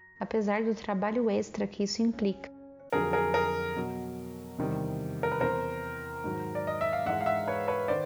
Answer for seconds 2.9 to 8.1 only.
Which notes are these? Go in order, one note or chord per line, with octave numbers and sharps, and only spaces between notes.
F2 D3 F#3 G#4 A#4
G#4 A#4
G#4 A#4
B2 F#3
E2 C3 D#3 G3
A#4
B4
E2 C3 E3 A#4 C5
G#2 D#3 F#3
D5
D#5
E5
F5
G#2 E3 G#3 E5 F#5
F5
E5 F#5
B4 C#5
B4 C#5
D#3 C5 D5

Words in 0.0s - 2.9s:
apesar do trabalho extra que isso implica.